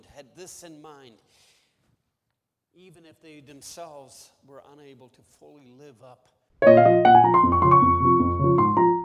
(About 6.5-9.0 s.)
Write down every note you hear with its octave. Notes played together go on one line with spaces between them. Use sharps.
C#5
A#2 D#5
F5
F3 D#5
A#2 F#5
G#5
F3 A#5
C6
F2
C#6
C#3 F3 C6
C#6
F2
C3 F3
F2
C#3 F3
G#2 C6
F3 A#5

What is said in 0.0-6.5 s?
had this in mind even if they themselves were unable to fully live up